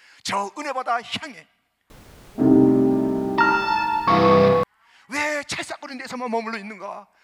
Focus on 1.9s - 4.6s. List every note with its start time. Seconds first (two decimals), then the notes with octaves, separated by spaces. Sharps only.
2.38 A2 C3 D#3 G3
3.38 A5 A#5 F6
4.08 C2 G2 E3 F5 C#6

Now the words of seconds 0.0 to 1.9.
저 은혜보다 향해.